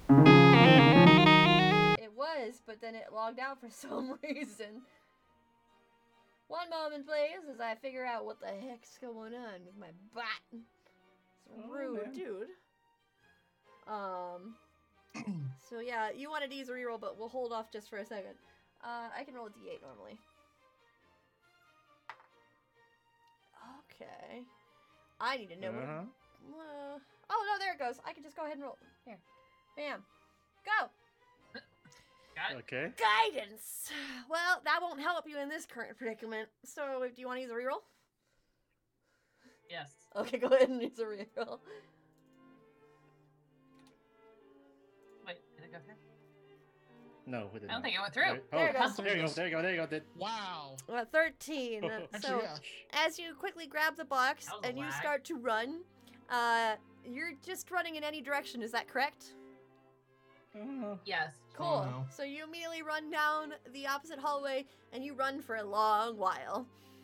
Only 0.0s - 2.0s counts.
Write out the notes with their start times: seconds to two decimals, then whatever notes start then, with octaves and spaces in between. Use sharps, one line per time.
0.09 C#3
0.18 D#3
0.26 C#3 F3 G#4
0.55 A#3
0.60 F3
0.66 D#3 C4
0.76 C#3
0.79 A#3
0.86 D#3
0.93 C#3 F3 C#4
1.06 D#3 F#3 D#4
1.18 F4
1.26 D#4
1.46 F4
1.59 F#4
1.72 G#4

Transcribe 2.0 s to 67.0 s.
it was, but then it logged out for some reason. One moment, please, as I figure out what the heck's going on with my bot. It's Oh, rude, man. dude. Um. So yeah, you wanted to use a reroll, but we'll hold off just for a second. Uh, I can roll a d8 normally. Okay. I need to know. Uh-huh. Uh, oh no, there it goes. I can just go ahead and roll. Here, bam, go. Okay. Guidance. Well, that won't help you in this current predicament. So, do you want to use a reroll? Yes. Okay, go ahead and use a reroll. Wait, did it go through? No, we did I don't think it went through. There, There it oh, goes. There you go. There you go. There you go. Did Wow. Uh, Thirteen. Actually, so, yeah. as you quickly grab the box That was a and you start to run, uh, you're just running in any direction. Is that correct? uh, Yes. Cool. So you immediately run down the opposite hallway and you run for a long while.